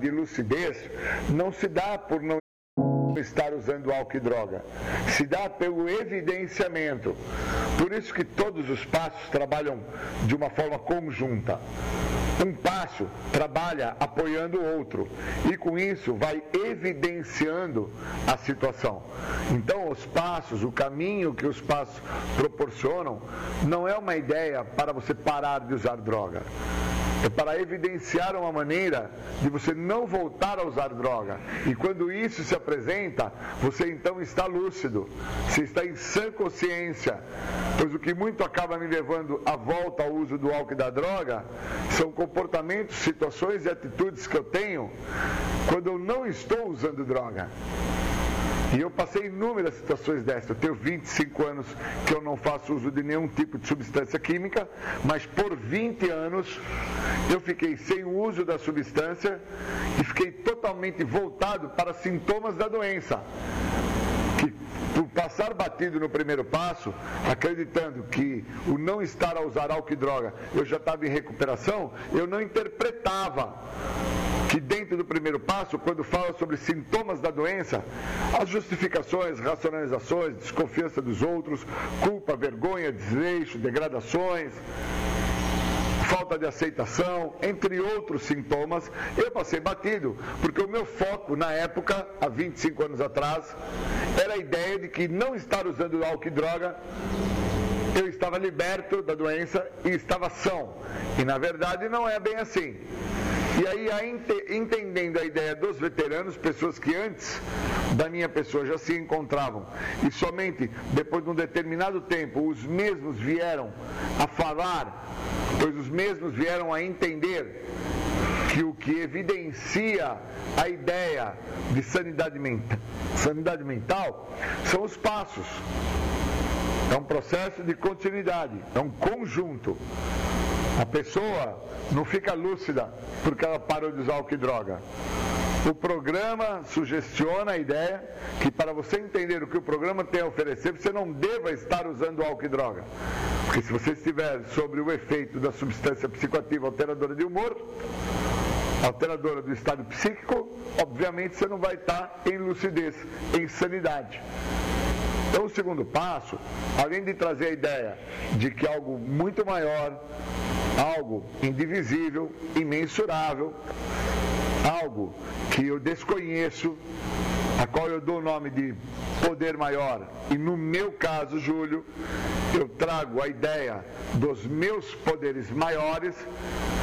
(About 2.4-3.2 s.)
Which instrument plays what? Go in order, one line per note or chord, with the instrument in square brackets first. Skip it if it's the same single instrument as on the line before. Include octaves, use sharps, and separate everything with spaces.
[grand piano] C#3 E3 B3 E4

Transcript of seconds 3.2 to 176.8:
estar usando álcool e droga, se dá pelo evidenciamento. Por isso que todos os passos trabalham de uma forma conjunta. Um passo trabalha apoiando o outro e com isso vai evidenciando a situação. Então, os passos, o caminho que os passos proporcionam, não é uma ideia para você parar de usar droga é para evidenciar uma maneira de você não voltar a usar droga. E quando isso se apresenta, você então está lúcido, você está em sã consciência. Pois o que muito acaba me levando à volta ao uso do álcool e da droga são comportamentos, situações e atitudes que eu tenho quando eu não estou usando droga. E eu passei inúmeras situações dessas. Eu tenho 25 anos que eu não faço uso de nenhum tipo de substância química, mas por 20 anos eu fiquei sem o uso da substância e fiquei totalmente voltado para sintomas da doença. Que por passar batido no primeiro passo, acreditando que o não estar a usar álcool e droga eu já estava em recuperação, eu não interpretava que dentro do primeiro passo, quando fala sobre sintomas da doença, as justificações, racionalizações, desconfiança dos outros, culpa, vergonha, desleixo, degradações, falta de aceitação, entre outros sintomas, eu passei batido, porque o meu foco na época, há 25 anos atrás, era a ideia de que não estar usando álcool e droga eu estava liberto da doença e estava são. E na verdade não é bem assim. E aí, entendendo a ideia dos veteranos, pessoas que antes da minha pessoa já se encontravam, e somente depois de um determinado tempo os mesmos vieram a falar, pois os mesmos vieram a entender que o que evidencia a ideia de sanidade mental, sanidade mental são os passos. É um processo de continuidade, é um conjunto. A pessoa não fica lúcida porque ela parou de usar álcool e droga. O programa sugestiona a ideia que para você entender o que o programa tem a oferecer, você não deva estar usando álcool e droga. Porque se você estiver sobre o efeito da substância psicoativa alteradora de humor, alteradora do estado psíquico, obviamente você não vai estar em lucidez, em sanidade. Então, o segundo passo, além de trazer a ideia de que algo muito maior, algo indivisível, imensurável, algo que eu desconheço, a qual eu dou o nome de poder maior, e no meu caso, Júlio, eu trago a ideia dos meus poderes maiores,